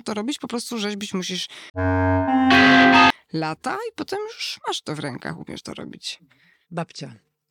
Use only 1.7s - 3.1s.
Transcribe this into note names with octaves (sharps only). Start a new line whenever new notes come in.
F#2
C4
F#4 G#4 F5 G6 B6
G#4 A5 A#5 D#6